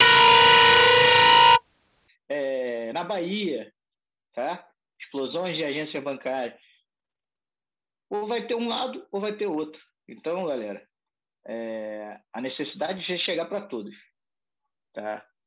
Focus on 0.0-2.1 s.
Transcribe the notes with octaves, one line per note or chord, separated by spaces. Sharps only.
A#4 B4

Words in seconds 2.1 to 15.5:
é, na Bahia, tá? Explosões de agência bancária. Ou vai ter um lado ou vai ter outro. Então, galera, é, a necessidade de chegar para todos, tá?